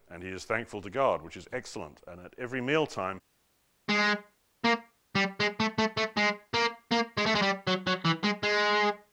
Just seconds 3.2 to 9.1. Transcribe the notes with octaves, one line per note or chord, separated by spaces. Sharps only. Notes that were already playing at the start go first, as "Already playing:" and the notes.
G#3
A#3
G3
G#3
A3
A3
A3
G#3
A#3
A#3
G#3
A3
G#3
G3
F#3
F#3
E3
G#3
G#3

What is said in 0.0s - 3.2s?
and he is thankful to God, which is excellent. And at every mealtime,